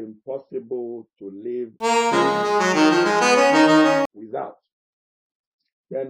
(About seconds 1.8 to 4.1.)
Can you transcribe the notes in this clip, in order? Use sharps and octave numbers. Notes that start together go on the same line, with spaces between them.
A#3
C#3 F3 G#3
G#3
F#3
D#3
F3
G#3
B3
C#4
D#3 D#4
D#3 D#4
C#4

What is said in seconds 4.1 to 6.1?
without. Then